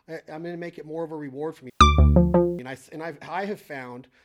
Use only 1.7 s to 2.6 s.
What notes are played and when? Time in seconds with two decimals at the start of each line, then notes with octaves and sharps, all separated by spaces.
1.80 D2 D6
1.98 D2
2.16 F3
2.34 F3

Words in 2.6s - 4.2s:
And I and I've, I have found